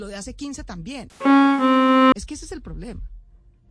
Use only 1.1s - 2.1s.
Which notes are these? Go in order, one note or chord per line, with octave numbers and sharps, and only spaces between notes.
C#4
C4